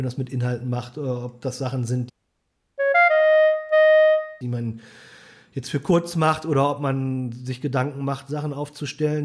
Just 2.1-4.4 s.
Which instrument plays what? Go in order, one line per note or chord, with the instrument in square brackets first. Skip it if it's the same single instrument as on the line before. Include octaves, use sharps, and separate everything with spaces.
[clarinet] C#5
F5
D#5
D#5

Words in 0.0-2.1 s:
man das mit Inhalten macht, äh, ob das Sachen sind,